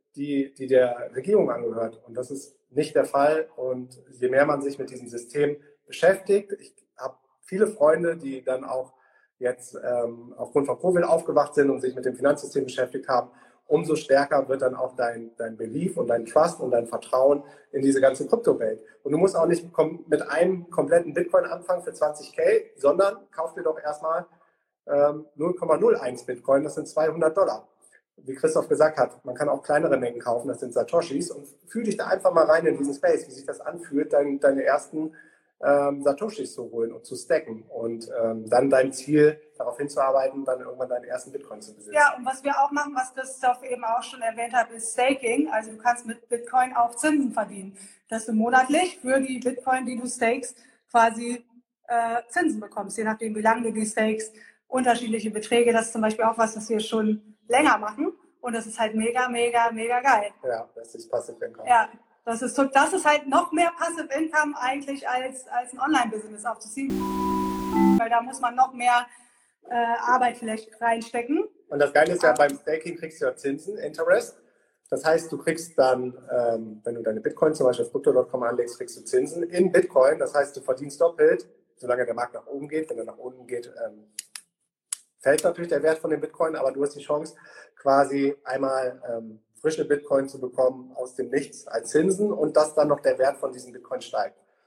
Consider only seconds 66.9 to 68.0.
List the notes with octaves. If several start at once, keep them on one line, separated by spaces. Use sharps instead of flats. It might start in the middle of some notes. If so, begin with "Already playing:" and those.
Already playing: G3 C4 D#4 F#4
B5
B5
G3 C4 E4 A5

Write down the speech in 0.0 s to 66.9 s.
die, die der Regierung angehört. Und das ist nicht der Fall. Und je mehr man sich mit diesem System beschäftigt, ich habe viele Freunde, die dann auch jetzt ähm, aufgrund von Covid aufgewacht sind und sich mit dem Finanzsystem beschäftigt haben, umso stärker wird dann auch dein, dein Belief und dein Trust und dein Vertrauen in diese ganze Kryptowelt. Und du musst auch nicht mit einem kompletten Bitcoin anfangen für 20k, sondern kauf dir doch erstmal ähm, 0,01 Bitcoin, das sind 200 Dollar. Wie Christoph gesagt hat, man kann auch kleinere Mengen kaufen, das sind Satoshis und fühl dich da einfach mal rein in diesen Space, wie sich das anfühlt, dein, deine ersten ähm, Satoshis zu holen und zu stacken und ähm, dann dein Ziel darauf hinzuarbeiten, dann irgendwann deinen ersten Bitcoin zu besitzen. Ja, und was wir auch machen, was Christoph eben auch schon erwähnt hat, ist Staking. Also du kannst mit Bitcoin auch Zinsen verdienen, dass du monatlich für die Bitcoin, die du stakest, quasi äh, Zinsen bekommst, je nachdem, wie lange du die stakest, unterschiedliche Beträge. Das ist zum Beispiel auch was, das wir schon länger machen. Und das ist halt mega, mega, mega geil. Ja, das ist Passive Income. Ja, das ist, das ist halt noch mehr Passive Income eigentlich als, als ein Online-Business aufzuziehen,